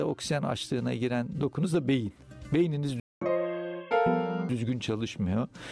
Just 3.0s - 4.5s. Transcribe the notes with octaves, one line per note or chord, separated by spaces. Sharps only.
F3 C5 C#5 D#5
A4 A#4 F5
F3 G3 B3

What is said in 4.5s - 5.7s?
düzgün çalışmıyor.